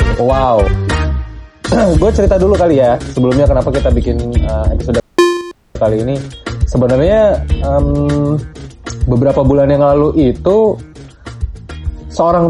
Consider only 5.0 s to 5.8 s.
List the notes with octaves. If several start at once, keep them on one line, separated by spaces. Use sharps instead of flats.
F4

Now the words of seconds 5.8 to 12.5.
kali ini. Sebenarnya em, beberapa bulan yang lalu itu seorang